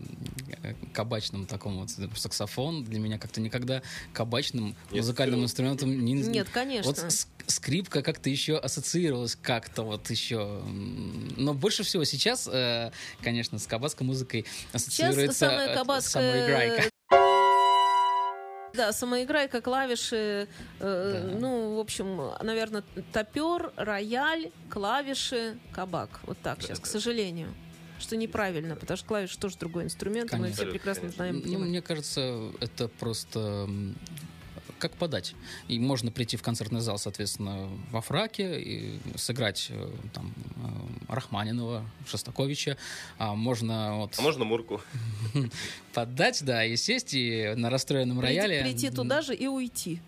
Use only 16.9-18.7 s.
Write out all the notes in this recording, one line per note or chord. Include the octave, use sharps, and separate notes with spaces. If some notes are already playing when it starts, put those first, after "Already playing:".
G4 C#5 F5 B5